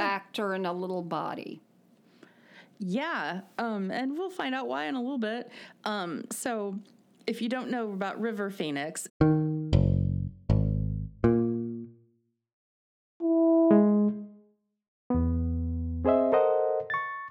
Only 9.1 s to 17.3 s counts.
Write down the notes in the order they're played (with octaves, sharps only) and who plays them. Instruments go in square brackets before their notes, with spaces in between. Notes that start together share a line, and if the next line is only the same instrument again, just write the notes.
[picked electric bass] D#3
F#1
G#1
A#2
[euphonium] E4
[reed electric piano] G#3
E2 B3
C4 G#4 C5 D#5 E5
A4 A#4 C5 D#5 F#5
C#6 A6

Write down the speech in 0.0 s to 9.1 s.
actor in a little body. Yeah, um, and we'll find out why in a little bit. Um, so if you don't know about River Phoenix,